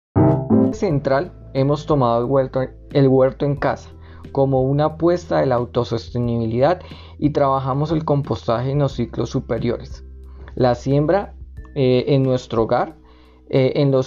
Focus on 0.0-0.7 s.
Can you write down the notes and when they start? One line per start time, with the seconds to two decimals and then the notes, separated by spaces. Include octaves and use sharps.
0.16 C2 C3 D#3
0.50 A2 G3 C4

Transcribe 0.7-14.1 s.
central hemos tomado el huerto, en casa como una apuesta de la autosostenibilidad y trabajamos el compostaje en los ciclos superiores. La siembra eh, en nuestro hogar eh, en los